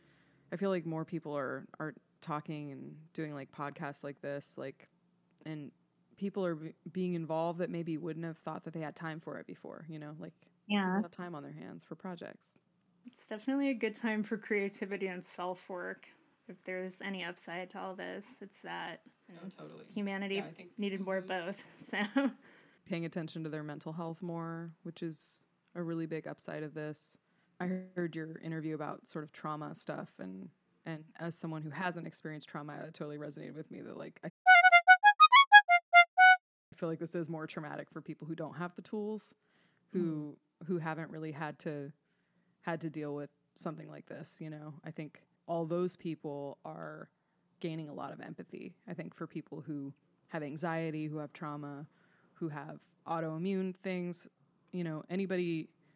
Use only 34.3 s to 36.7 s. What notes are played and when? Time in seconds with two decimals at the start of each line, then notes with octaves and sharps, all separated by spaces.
34.46 F#5
34.55 F5
34.63 F#5
34.71 F5
34.88 F#5
35.04 G#5
35.20 D#6
35.32 B5
35.36 C#6
35.52 G#5
35.69 F5
35.93 F5
36.18 F#5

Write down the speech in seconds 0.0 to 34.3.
I feel like more people are are talking and doing like podcasts like this like and people are be- being involved that maybe wouldn't have thought that they had time for it before, you know? Like Yeah. people have time on their hands for projects. it's definitely a good time for creativity and self work. If there's any upside to all this, it's that Oh, totally. humanity Yeah, I think- needed more of mhm. both. So, paying attention to their mental health more, which is a really big upside of this. I heard your interview about sort of trauma stuff and and as someone who hasn't experienced trauma, that totally resonated with me that like I